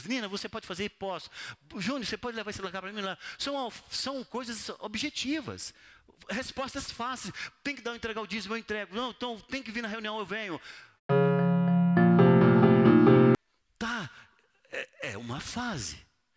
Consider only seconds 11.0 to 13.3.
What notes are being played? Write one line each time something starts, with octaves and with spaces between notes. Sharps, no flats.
C#3 F3
F3
F3
A#2 F3
C3
A3
A#2
A3
C3
A#2 D#4
C3
A#3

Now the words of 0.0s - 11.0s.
Nina, você pode fazer? Posso. Júnior, você pode levar esse lugar para mim lá. São, são coisas objetivas. Respostas fáceis. Tem que dar entregar o dízimo, eu entrego. Não, então tem que vir na reunião, eu venho.